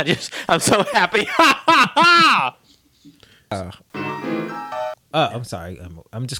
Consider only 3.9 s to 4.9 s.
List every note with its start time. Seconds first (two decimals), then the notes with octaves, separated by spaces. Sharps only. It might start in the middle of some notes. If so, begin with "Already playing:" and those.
3.94 G#2 D3 F#4 E7
4.06 A#5 D6
4.22 D#3 E3 A3 C4 F4 G#4
4.48 G#5 A#5 E6 G6
4.72 D#5 F#5 A5 D6 E6